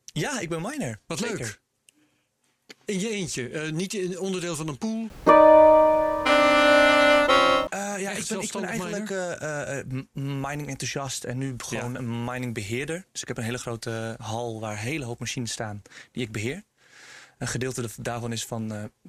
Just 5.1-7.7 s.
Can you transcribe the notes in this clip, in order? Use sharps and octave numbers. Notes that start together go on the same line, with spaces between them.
D#4 B4 D5
C4 D4
F3 C4 C#4